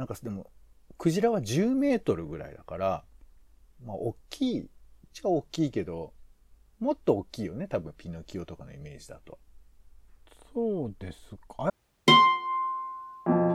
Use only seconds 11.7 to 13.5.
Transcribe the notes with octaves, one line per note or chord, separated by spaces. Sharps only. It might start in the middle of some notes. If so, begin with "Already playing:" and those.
F#5 C6
F2 B2 F3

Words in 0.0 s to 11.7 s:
なんかでも、クジラは10メートルぐらいだから、まあ、大きい、ちゃ大きいけど、もっと大きいよね、多分ピノキオとかのイメージだと。そうですか。